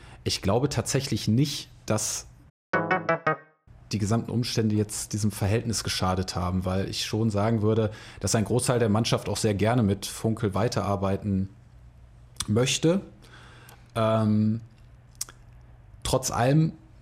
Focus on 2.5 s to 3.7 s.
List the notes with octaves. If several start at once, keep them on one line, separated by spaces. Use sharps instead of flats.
G#2 E3 F#3 F#4
F#3 F#4
E3 E4
D#3 D#4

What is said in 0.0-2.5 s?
ich glaube tatsächlich nicht, dass